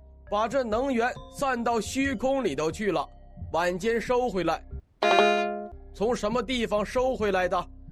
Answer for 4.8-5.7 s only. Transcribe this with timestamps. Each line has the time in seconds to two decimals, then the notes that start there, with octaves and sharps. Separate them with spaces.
5.02 G#3 F4
5.11 G3
5.19 G#3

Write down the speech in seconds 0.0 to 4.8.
把这能源散到虚空里头去了，晚间收回来，